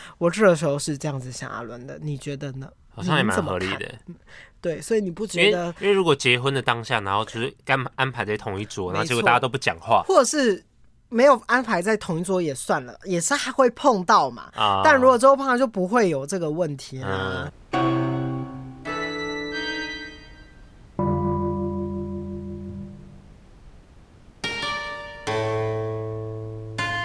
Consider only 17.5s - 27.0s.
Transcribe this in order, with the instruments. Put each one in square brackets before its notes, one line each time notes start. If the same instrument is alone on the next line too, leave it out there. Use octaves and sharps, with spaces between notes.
[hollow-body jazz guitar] C3 E4 C#5 F#5
[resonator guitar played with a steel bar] E3 A4 B4 [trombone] D4 [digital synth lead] B6
[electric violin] D#4 G6
[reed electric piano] F2 D3 G3 F4 D5 B5
[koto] A#4
D5
A2
F4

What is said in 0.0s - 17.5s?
我这个时候是这样子想阿伦的，你觉得呢？好像也蛮合理的。对，所以你不觉得？因为如果结婚的当下，然后就是安安排在同一桌，然后结果大家都不讲话，或者是没有安排在同一桌也算了，也是还会碰到嘛。啊、但如果之后碰到就不会有这个问题啊。